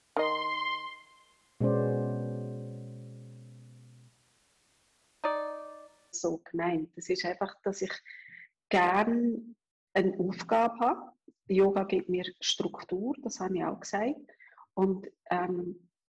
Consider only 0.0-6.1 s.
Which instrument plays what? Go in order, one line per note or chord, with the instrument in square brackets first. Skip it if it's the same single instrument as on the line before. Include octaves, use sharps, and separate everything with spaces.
[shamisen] D#3 D#5 [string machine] C6
[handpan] B2 G#3 B3 C#4 C5 D5
[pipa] D#4 D5